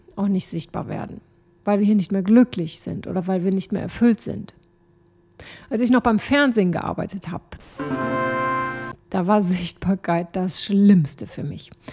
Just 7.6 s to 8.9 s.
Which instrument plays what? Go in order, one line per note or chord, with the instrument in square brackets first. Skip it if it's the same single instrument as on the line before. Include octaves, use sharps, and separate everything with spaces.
[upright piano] D3 [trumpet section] C4 F4 C5
[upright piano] C3
A#2
C3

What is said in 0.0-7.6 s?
auch nicht sichtbar werden, weil wir hier nicht mehr glücklich sind oder weil wir nicht mehr erfüllt sind. Als ich noch beim Fernsehen gearbeitet habe,